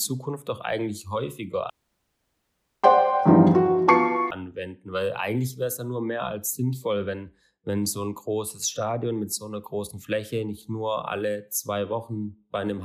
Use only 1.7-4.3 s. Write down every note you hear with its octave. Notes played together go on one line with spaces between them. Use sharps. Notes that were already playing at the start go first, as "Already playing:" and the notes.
C5 D5 F#5 G5 C6
E2 G2 E3 F3 G3 D#4
F#4
B3 F4 A5 C#6 C7 C#7